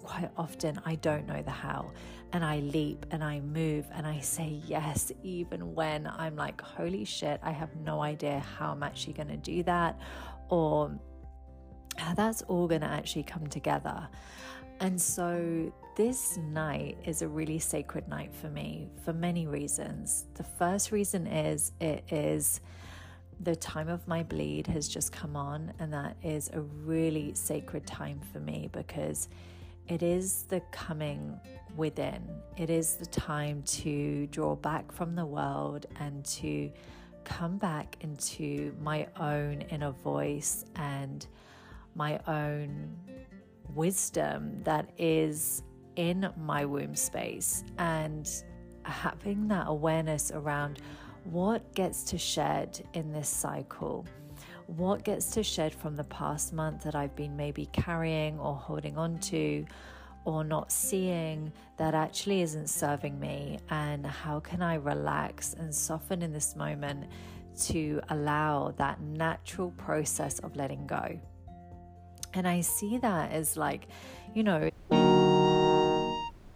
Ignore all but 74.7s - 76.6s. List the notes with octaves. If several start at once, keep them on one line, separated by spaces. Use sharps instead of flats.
D3 D#3 F#3 A#3 F#4 A#5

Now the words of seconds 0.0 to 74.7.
quite often I don't know the how. And I leap and I move and I say yes, even when I'm like, holy shit, I have no idea how I'm actually going to do that, or how that's all going to actually come together. And so, this night is a really sacred night for me for many reasons. The first reason is it is the time of my bleed has just come on, and that is a really sacred time for me because it is the coming within. It is the time to draw back from the world and to come back into my own inner voice and my own wisdom that is in my womb space and having that awareness around what gets to shed in this cycle? What gets to shed from the past month that I've been maybe carrying or holding on to or not seeing that actually isn't serving me? And how can I relax and soften in this moment to allow that natural process of letting go? And I see that as like, you know,